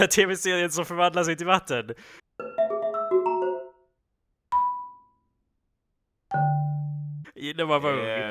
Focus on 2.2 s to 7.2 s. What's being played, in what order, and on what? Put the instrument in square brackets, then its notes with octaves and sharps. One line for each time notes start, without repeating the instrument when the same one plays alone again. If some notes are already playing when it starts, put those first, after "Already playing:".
[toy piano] B4
E5
G#4
E5
E6
F#4
A#5
C5
[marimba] B5
D3 G5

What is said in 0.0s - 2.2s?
här tv-serien som förvandlar sig till vatten?